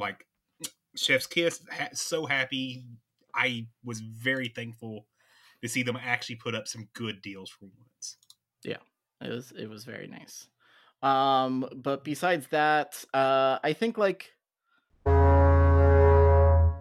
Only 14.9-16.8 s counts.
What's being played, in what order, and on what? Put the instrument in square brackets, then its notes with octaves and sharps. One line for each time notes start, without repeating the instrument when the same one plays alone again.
[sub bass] E2 [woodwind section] C#3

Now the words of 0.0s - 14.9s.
Like Chef's Kiss, ha- so happy. I was very thankful to see them actually put up some good deals for once. Yeah, it was it was very nice. Um, but besides that, uh, I think like